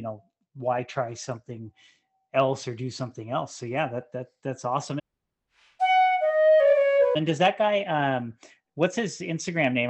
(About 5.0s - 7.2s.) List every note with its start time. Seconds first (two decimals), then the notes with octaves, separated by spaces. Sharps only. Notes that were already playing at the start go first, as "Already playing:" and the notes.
5.80 F#5
6.20 D#5
6.59 C#5
6.67 D5
6.75 C#5
7.00 B4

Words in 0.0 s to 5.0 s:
know, why try something else or do something else? So yeah, that, that, that's awesome.